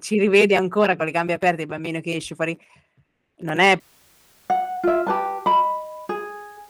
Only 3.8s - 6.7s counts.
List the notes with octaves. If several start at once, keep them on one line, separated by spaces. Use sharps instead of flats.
F#5
F4 E5
G4 B4 A5
D#5 B5
G#4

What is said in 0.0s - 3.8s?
ci rivede ancora con le gambe aperte, il bambino che esce fuori, non è esatto.